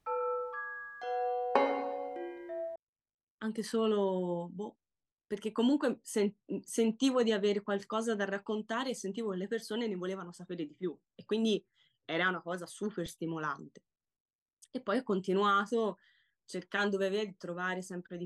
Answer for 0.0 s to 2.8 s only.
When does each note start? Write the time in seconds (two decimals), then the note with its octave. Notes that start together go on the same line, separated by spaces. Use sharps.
0.06 B4 A5 E6
0.53 D6 G#6
1.02 B4 F#5
1.55 C#4 C#5 C7
2.16 F4
2.49 E5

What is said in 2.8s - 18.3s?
anche solo, boh, perché comunque sen- sentivo di avere qualcosa da raccontare e sentivo che le persone ne volevano sapere di più e quindi era una cosa super stimolante. E poi ho continuato cercando di trovare sempre di